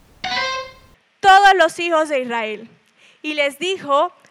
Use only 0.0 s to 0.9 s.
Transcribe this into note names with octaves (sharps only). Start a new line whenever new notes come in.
F#5
B4
C5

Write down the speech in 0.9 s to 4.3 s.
todos los hijos de Israel. Y les dijo